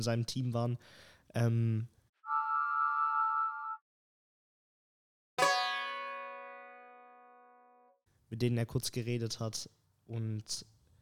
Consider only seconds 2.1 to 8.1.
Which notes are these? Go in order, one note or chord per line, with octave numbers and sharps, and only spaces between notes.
A5 D6 E6 F6
B3 C#5